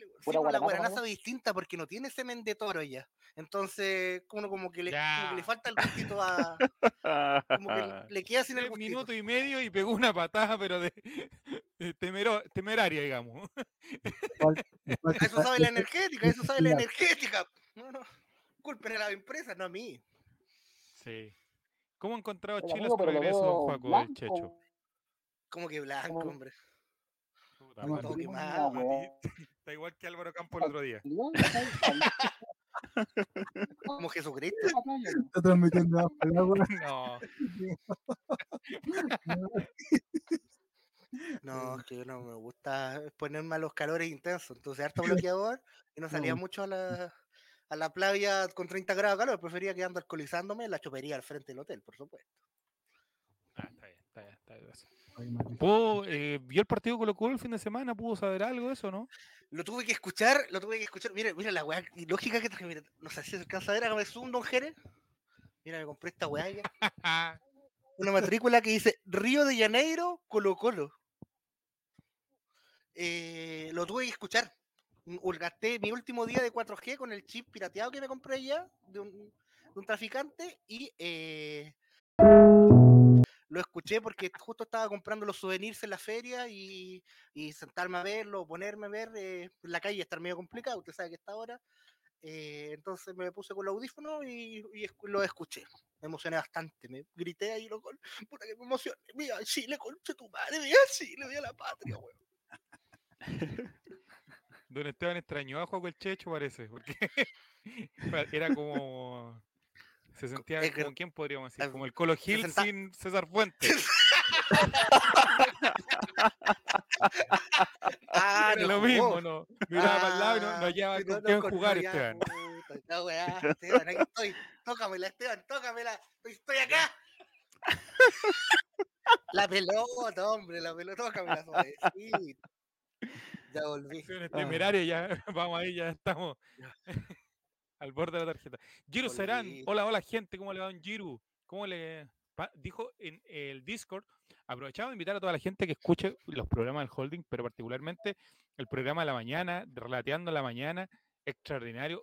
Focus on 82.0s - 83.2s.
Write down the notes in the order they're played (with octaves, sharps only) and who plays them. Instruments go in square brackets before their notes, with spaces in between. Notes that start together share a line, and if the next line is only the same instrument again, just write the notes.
[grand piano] G#3 E5
B2